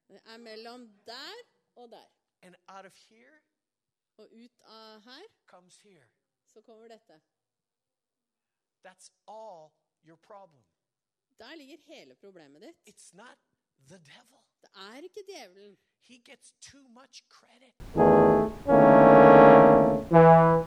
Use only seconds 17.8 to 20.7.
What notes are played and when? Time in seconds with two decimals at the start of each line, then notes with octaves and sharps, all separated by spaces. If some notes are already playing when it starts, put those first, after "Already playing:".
17.95 A1 E2 D#3 A3 G#4 A4
18.68 E2 D3 D#3 A3 A#3 C#4
20.11 E3